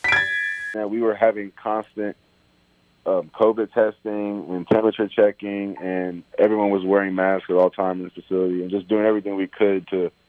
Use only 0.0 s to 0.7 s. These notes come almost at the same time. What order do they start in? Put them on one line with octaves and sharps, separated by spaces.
B6 D7 G#6 A6